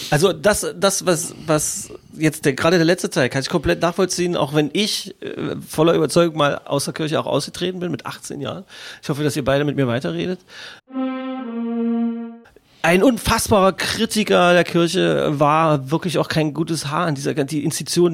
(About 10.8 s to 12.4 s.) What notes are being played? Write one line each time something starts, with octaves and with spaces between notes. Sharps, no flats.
C4
A#3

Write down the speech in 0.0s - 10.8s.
Also das, das was, was jetzt der, gerade der letzte Teil, kann ich komplett nachvollziehen, auch wenn ich äh, voller Überzeugung mal aus der Kirche auch ausgetreten bin mit 18 Jahren. Ich hoffe, dass ihr beide mit mir weiterredet